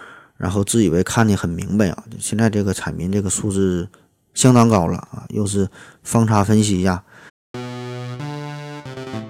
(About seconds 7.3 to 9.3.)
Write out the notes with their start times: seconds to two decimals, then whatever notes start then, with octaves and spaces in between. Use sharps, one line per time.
7.54 B2
8.20 D3
8.85 C3
8.97 C3
9.07 C3
9.13 A2